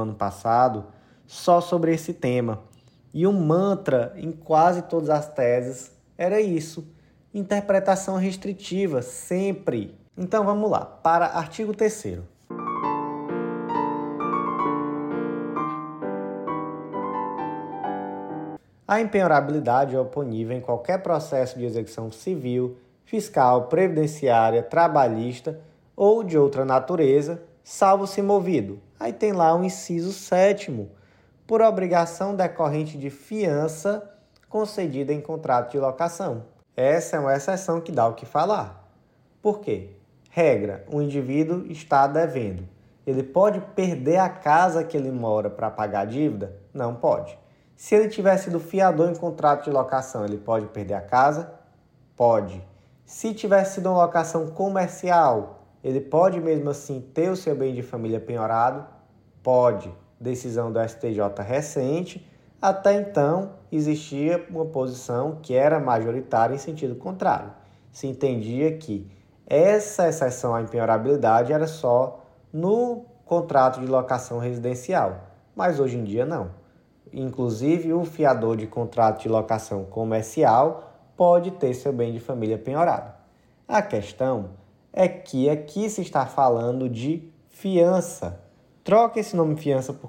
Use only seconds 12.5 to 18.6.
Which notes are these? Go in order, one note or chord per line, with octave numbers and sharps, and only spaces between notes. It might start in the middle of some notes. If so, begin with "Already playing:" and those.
Already playing: D3 F3 A#3 C6
D6
C#6
C6
D3 A5 B5
F3 A#3
A#5
D3 A5 B5
F3 A#3 D6
C#6
C6
B5 C#6
D3
F3 A#3
D#3 C6 D6
G3 B3 D4
D#3 B5 C#6
G3 B3 D4 B5
C6
A5 B5
D#3 G5 A5
G5
G3 B3 D4 F#5 G#5
D#3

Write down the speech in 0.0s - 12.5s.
ano passado só sobre esse tema. E o mantra em quase todas as teses era isso: interpretação restritiva, sempre. Então vamos lá, para artigo 3.